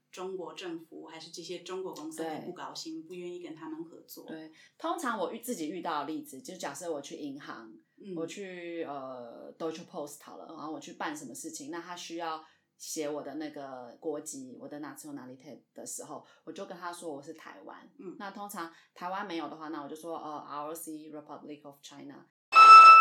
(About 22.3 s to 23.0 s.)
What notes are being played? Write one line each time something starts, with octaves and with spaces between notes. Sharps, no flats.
E6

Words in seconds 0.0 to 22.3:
中国政府还是这些中国公司对会不高兴，不愿意跟他们合作。对。通常我遇自己遇到的例子，就假设我去银行，嗯，我去呃 Deutsche Post 好了，然后我去办什么事情，那他需要 写我的那个国籍，我的 nationality 的时候，我就跟他说我是台湾。嗯那通常台湾没有的话，那我就说呃 ROC Republic of China。